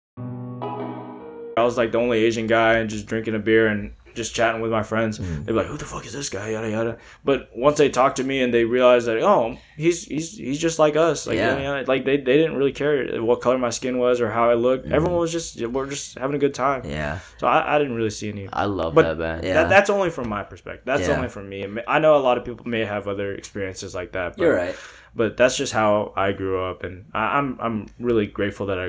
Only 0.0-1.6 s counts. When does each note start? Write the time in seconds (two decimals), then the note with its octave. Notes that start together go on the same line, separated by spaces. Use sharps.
0.17 B2 G3
0.62 E4 G#4
0.80 B3 D#4
1.20 A#4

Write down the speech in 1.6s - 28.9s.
I was like the only Asian guy, and just drinking a beer and just chatting with my friends. Mm. They'd be like, "Who the fuck is this guy?" Yada yada. But once they talk to me and they realize that, oh, he's he's he's just like us. Like Yeah. yada, yada. like they, they didn't really care what color my skin was or how I looked. Mm. Everyone was just we're just having a good time. yeah, So I, I didn't really see any. i love But- that man Yeah. That, that's only from my perspective. That's Yeah. only from me. I know a lot of people may have other experiences like that. But, you're right. But that's just how I grew up, and I, I'm I'm really grateful that I